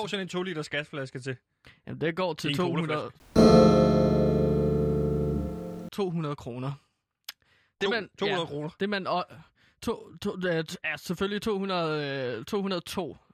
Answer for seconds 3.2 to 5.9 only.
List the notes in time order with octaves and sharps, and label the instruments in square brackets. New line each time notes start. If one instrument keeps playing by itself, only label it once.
[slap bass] D2 G#3 [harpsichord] G#2 F3 A3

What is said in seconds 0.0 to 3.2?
går sådan en 2 liters gasflaske til? Jamen, det går til En 200, colaflaske.